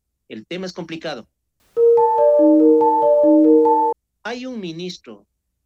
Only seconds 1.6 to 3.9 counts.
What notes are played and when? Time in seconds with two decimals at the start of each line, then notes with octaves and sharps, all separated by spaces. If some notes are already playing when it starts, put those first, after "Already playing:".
1.77 A#4
1.97 A5
2.18 D5
2.39 D#4
2.60 A#4
2.81 A5
3.02 D5
3.23 D#4
3.44 A#4
3.65 A5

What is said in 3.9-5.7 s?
Hay un ministro,